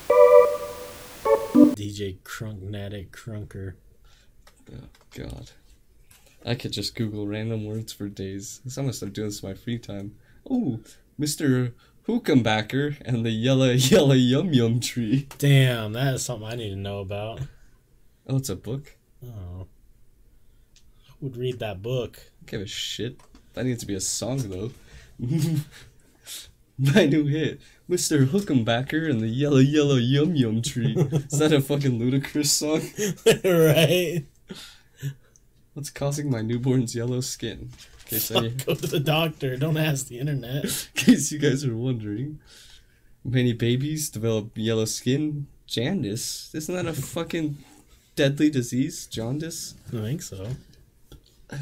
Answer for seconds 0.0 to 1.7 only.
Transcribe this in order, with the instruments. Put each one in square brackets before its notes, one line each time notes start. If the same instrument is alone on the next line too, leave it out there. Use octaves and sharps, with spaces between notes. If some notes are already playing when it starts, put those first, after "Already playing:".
[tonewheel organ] B4 D5
A4 C#5
B3 D4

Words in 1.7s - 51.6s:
DJ Crunknatic Crunker. Oh God. I could just Google random words for days. I'm gonna start doing this in my free time. Oh, Mr. Hookenbacker and the yellow yellow yum yum tree. Damn, that is something I need to know about. Oh, it's a book. Oh. Who would read that book? Give a shit. That needs to be a song though. My new hit, Mr. Hookenbacker and the yellow yellow yum yum tree. Is that a fucking ludicrous song? right? What's causing my newborn's yellow skin? Case, any, Go to the doctor. Don't ask the internet. in case you guys are wondering. Many babies develop yellow skin. Jaundice? Isn't that a fucking deadly disease? Jaundice? I think so.